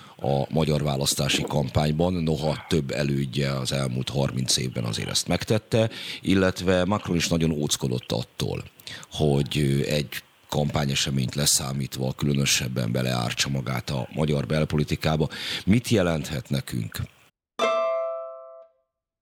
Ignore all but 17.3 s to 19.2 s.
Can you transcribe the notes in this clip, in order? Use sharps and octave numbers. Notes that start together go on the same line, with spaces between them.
C5 E5 D6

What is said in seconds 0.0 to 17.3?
a magyar választási kampányban, noha több elődje az elmúlt 30 évben azért ezt megtette, illetve Macron is nagyon óckodott attól, hogy egy kampányeseményt leszámítva különösebben beleártsa magát a magyar belpolitikába. Mit jelenthet nekünk